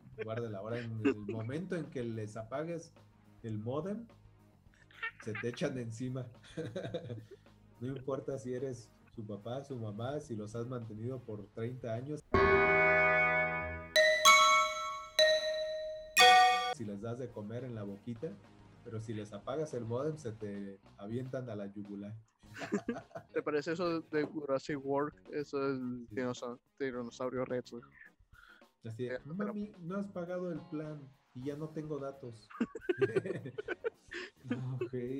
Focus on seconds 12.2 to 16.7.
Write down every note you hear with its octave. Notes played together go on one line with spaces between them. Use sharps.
E2 B3 G4 D#5
D#5 B6
C#6 E6 C#7
D#5
B4 F#5 D6 A#6 D#7